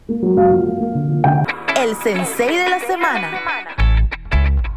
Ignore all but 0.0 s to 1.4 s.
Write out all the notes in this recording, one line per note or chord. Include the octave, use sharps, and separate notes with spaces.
A#3
F#3
F#2 F5
F3
A#3
A#3
D3
F3
D3 G5